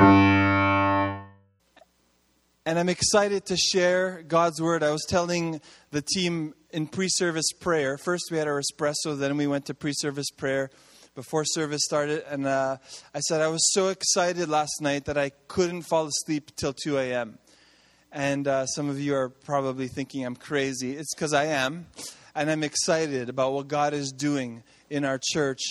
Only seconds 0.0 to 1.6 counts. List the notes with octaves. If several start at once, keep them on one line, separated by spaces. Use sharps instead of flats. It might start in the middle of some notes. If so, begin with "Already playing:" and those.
Already playing: G2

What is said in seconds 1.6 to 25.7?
And I'm excited to share God's word. I was telling the team in pre service prayer. First, we had our espresso, then we went to pre service prayer before service started. And uh, I said I was so excited last night that I couldn't fall asleep till 2 a.m. And uh, some of you are probably thinking I'm crazy. It's because I am. And I'm excited about what God is doing in our church.